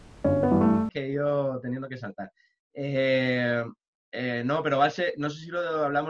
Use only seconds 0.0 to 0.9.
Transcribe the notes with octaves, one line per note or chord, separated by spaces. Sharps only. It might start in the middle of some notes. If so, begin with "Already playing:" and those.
G1 C#4
B3
G2 E3
A3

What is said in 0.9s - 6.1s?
que he ido teniendo que saltar. Eh, eh, no, pero va a ser, no sé si lo hablamos